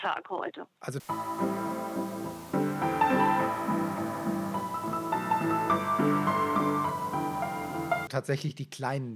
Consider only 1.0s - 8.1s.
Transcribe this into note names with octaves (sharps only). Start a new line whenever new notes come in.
A1 B5
A2 G3 C4
A1
A2 G3 C4
E2
D3 G3 C4
E2 G5
A5
D3 G3 C4
B5
A1
G2 E3
A1
G2 E3
B1 B5
E6
A2 E3
E6
B1 A5
A5
A2 E3
E6
G1 D6
G2 D3
G1 C6
G2 D3 D6
F1 B5
E2 D3 G5
F1 F5
E2 D3
F5